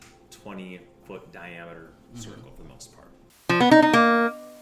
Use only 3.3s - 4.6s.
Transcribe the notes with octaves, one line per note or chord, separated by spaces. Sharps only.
F3
B3
D#4
D#4
A#3